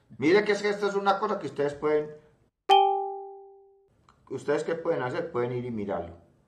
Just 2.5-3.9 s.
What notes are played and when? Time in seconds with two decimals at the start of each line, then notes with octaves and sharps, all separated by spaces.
2.69 G4 G5 G#5 G7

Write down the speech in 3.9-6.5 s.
Ustedes que pueden hacer, pueden ir y mirarlo.